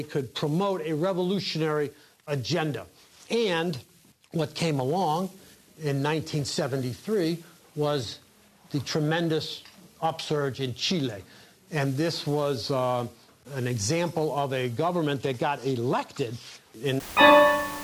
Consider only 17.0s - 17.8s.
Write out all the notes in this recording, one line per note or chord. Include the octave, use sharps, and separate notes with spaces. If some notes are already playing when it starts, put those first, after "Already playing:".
D4 C#5 A5 B5 D#6